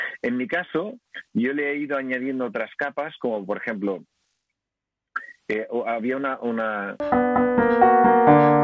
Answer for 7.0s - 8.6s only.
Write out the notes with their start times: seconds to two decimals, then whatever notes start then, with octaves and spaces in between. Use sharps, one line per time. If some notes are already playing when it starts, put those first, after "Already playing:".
Already playing: D4
7.12 B3
7.36 B3
7.58 A#3
7.81 F#4
8.04 A#3
8.27 D3